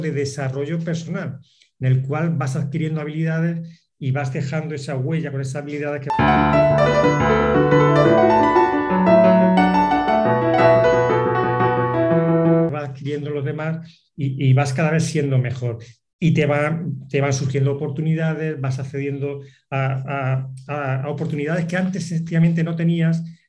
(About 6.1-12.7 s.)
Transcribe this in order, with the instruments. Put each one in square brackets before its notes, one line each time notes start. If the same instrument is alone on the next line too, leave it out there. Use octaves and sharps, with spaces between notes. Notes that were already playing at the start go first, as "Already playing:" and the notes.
Already playing: [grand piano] A5
[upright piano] D2
[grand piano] F#5
[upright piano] D3
[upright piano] D3 [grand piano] E5
[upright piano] D2
[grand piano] D5
[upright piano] B3 [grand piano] B4
[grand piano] D5
[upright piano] D3 [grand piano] B4
[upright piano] D2
[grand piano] A4
[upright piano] B3
[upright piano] D3 [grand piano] F#4
[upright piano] D3 [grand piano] B4
[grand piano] A4
[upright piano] E4
[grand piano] D5
[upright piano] A2 [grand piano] B4
[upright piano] F#4 [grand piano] F#5
[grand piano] A5
[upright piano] D4 [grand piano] B5
[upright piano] F#4 [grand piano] A5
[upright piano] D4
F#3
[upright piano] A2 [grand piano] E5
[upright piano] F#3
F#3
[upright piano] D4 [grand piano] F#5
[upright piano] D4 [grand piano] A5
[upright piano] D4 [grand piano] F#5
[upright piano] A3 [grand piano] F#5
[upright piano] B2
E4
[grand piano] F#5
[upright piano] B2 [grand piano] E5
[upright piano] B2
[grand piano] B4
[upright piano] B2
[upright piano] B2 [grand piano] A4
[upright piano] B2
[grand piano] F#4
[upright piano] B2
[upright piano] B2 [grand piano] F#4
[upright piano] B2
E4
E3
E3
E3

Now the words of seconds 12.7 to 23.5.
vas adquiriendo los demás y, vas cada vez siendo mejor. Y te, te van surgiendo oportunidades, vas accediendo a, a oportunidades que antes sencillamente no tenías